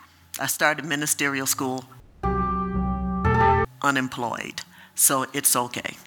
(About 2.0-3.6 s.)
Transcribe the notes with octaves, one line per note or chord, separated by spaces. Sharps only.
C2 C3 F#3 G4
C2 C3 F#3
E2 B2 A3 A4
A4
G4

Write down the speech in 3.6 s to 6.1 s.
unemployed, so it's okay.